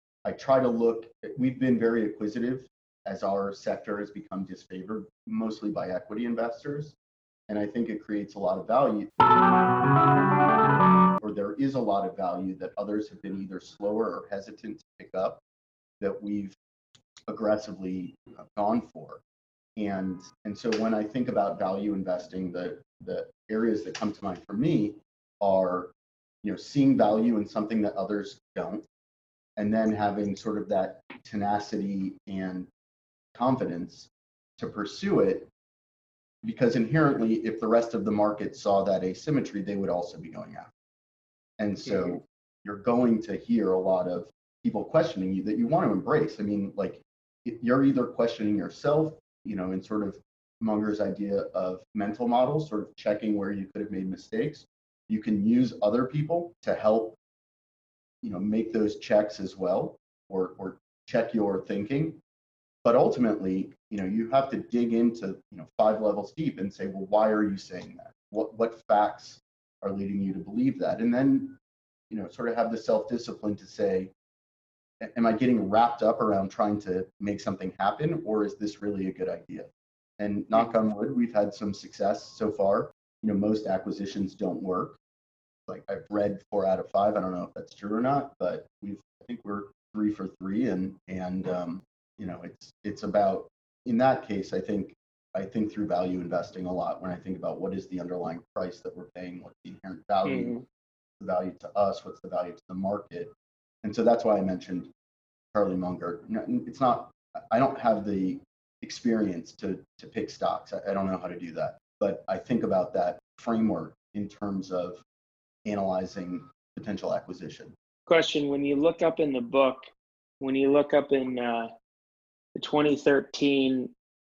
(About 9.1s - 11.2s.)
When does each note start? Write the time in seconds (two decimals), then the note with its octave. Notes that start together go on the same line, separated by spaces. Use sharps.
9.20 B2 A4
9.30 A4
9.36 F#3
9.42 G4
9.52 B3 F#4
9.69 B2
9.83 C#3 F#4
9.96 C#3 E4
10.07 F#4
10.16 G3
10.31 D4
10.40 F#4
10.48 A3 G4
10.58 A4
10.63 C#3
10.69 B4
10.79 F#3 D5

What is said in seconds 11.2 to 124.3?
or there is a lot of value that others have been either slower or hesitant to pick up that we've aggressively uh, gone for. And and so when I think about value investing, the the areas that come to mind for me are, you know, seeing value in something that others don't, and then having sort of that tenacity and confidence to pursue it because inherently if the rest of the market saw that asymmetry they would also be going after and so you're going to hear a lot of people questioning you that you want to embrace. I mean like you're either questioning yourself you know in sort of munger's idea of mental models sort of checking where you could have made mistakes. You can use other people to help you know make those checks as well or or check your thinking. But ultimately you know you have to dig into you know five levels deep and say well why are you saying that? What what facts are leading you to believe that? And then you know sort of have the self discipline to say "A- am i getting wrapped up around trying to make something happen or is this really a good idea? And knock on wood we've had some success so far. You know most acquisitions don't work. Like i've read four out of five. I don't know if that's true or not but we've i think we're three for three and and um, you know it's it's about in that case i think i think through value investing a lot when i think about what is the underlying price that we're paying what's the inherent value Mhm. the value to us what's the value to the market and so that's why i mentioned charlie munger. It's not i don't have the experience to to pick stocks. I, I don't know how to do that. But i think about that framework in terms of analyzing potential acquisition. Question When you look up in the book, when you look up in uh, the 2013